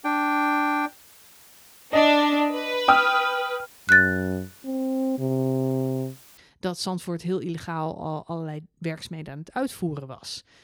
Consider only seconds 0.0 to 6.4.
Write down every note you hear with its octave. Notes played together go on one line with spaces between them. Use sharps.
D4 G5
D4 D#5
B4
G5 D#6 F6
F#2 F#6 A6
C4
C3